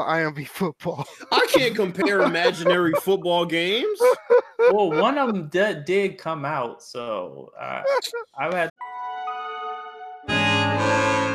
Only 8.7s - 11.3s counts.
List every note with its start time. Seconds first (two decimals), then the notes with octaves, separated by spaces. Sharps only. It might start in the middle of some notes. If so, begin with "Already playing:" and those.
8.81 A4 F#5 B5
9.27 D#6
10.28 G#2 E3 G#3 C#4 D4 G#4 A5
10.75 A2 C5 C#5